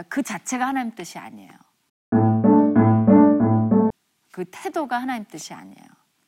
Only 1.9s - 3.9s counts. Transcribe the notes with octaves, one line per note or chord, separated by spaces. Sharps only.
A2
A3 D4
A2
A3 D4
A2
A3